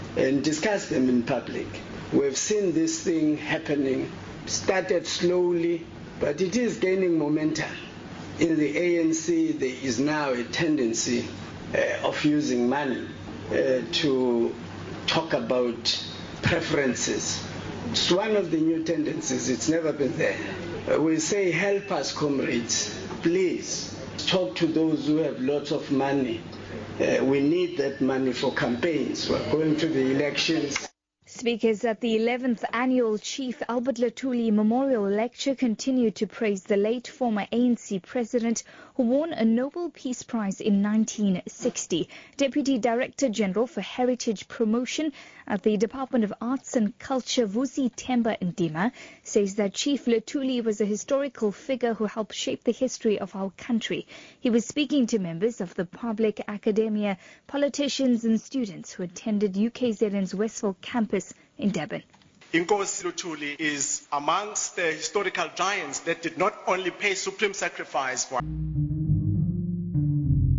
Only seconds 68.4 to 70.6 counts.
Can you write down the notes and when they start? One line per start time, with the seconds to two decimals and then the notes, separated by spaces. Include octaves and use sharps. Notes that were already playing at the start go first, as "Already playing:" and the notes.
Already playing: B1 D#3
68.75 D3
68.90 D#3
69.04 G#1 G2 D3 D#3
69.20 D#3
69.34 F3
69.94 D3
70.24 G1 F2 C3